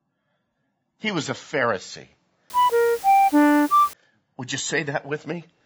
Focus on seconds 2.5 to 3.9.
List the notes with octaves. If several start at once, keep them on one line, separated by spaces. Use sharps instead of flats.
B5
A#4
G5
D4
D6